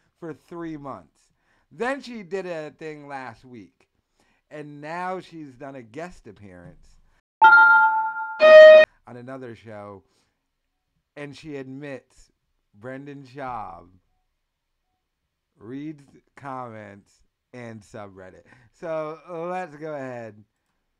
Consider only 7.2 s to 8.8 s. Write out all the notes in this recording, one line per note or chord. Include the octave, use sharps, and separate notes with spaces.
A5 F6
D#5